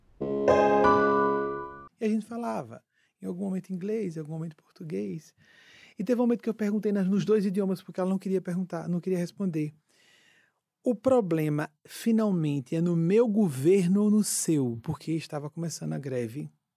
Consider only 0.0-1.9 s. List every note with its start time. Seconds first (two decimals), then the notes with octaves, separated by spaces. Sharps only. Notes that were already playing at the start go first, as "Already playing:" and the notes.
0.21 C#2
0.48 C5 D#5 G#5
0.84 B5 D6 F#6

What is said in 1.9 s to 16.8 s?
E a gente falava. Em algum momento inglês, em algum momento português. E teve um momento que eu perguntei nos dois idiomas, porque ela não queria perguntar, não queria responder. O problema, finalmente, é no meu governo ou no seu, porque estava começando a greve